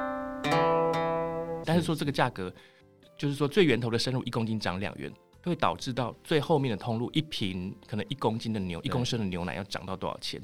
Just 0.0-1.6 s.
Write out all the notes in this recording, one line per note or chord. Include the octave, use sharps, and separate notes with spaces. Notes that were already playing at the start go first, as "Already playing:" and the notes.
Already playing: C4 D4
D3
E3
E3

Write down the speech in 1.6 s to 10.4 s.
但是说这个价格，就是说最源头的生乳一公斤涨两元，会导致到最后面的通路一瓶可能一公斤的牛一公升的牛奶要涨到多少钱？